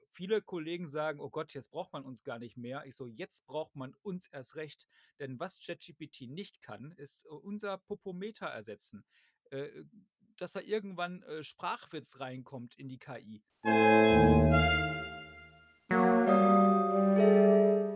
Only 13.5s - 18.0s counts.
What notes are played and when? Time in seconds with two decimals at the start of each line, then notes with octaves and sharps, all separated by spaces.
13.66 A2 C4 C5 G#5
14.12 D#2
14.52 F5
15.91 F#3 A#3
16.27 G3 G4 F5 D#6
16.93 G3
17.16 G#4 A4 E5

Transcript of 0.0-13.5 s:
viele Kollegen sagen, oh Gott, jetzt braucht man uns gar nicht mehr. Ich so, jetzt braucht man uns erst recht. Denn was ChatGPT nicht kann, ist äh, unser Popometer ersetzen. Äh, dass da irgendwann äh, Sprachwitz reinkommt in die KI.